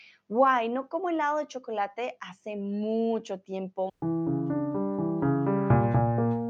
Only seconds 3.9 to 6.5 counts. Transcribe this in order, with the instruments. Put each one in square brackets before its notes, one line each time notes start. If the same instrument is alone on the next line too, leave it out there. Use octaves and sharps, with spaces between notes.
[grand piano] E3
C#3
D4
G3
E3
C#3
G3
A#2
A#2
A#3